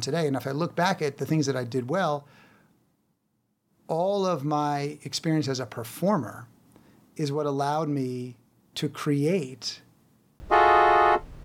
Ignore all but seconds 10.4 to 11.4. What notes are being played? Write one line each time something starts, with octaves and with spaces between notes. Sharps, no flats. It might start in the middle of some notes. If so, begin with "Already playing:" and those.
F4 F#4 G#4 A4 D#5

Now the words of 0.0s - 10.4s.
today. And if I look back at the things that I did well, all of my experience as a performer is what allowed me to create